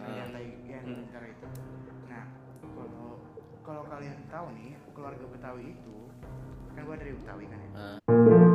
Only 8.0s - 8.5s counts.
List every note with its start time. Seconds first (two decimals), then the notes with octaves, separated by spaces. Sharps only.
8.08 A#2
8.26 F3 A3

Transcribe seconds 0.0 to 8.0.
di lantai yang di Hmm. antara itu nah kalau kalau kalian tahu nih keluarga Betawi itu kan gue dari Betawi kan ya Ah.